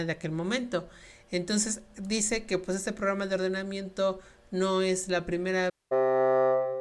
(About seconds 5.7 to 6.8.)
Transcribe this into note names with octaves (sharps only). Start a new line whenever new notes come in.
C3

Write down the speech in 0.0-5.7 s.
de aquel momento. Entonces dice que pues este programa de ordenamiento no es la primera